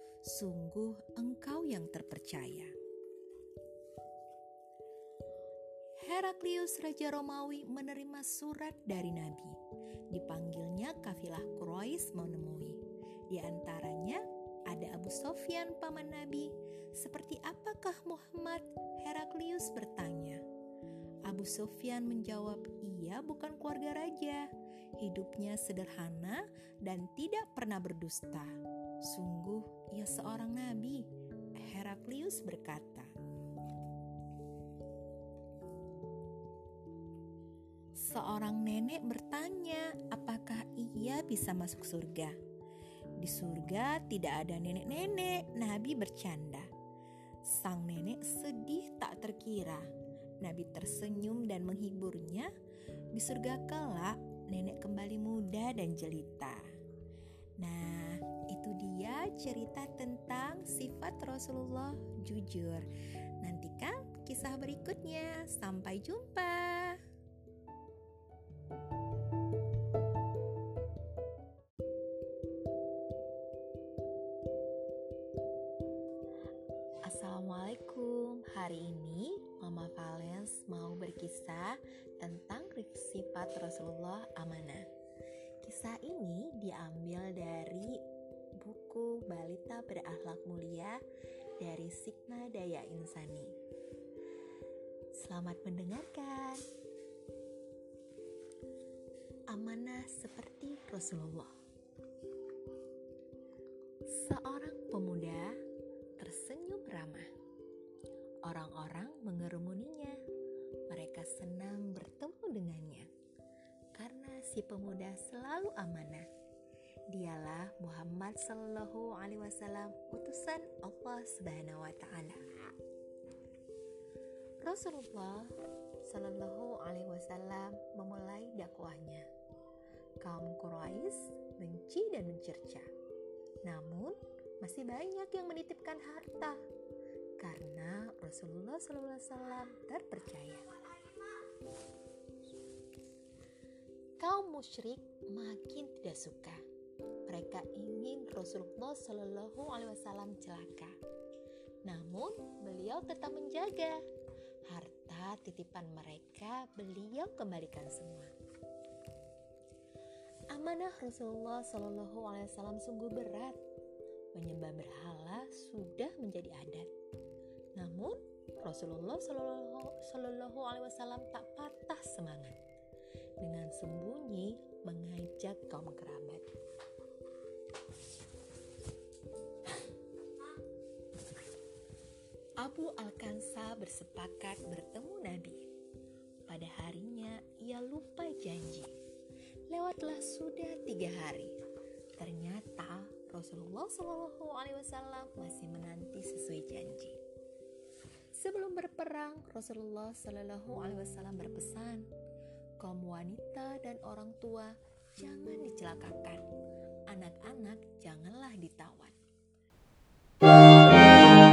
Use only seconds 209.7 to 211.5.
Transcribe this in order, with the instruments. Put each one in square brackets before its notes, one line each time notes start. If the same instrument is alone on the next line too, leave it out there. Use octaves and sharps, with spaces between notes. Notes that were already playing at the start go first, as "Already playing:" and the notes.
[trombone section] D#3 G4 [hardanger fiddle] C#5 F5
[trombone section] F2 G#2 [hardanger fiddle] D#4 G5
[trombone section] D#3 G#3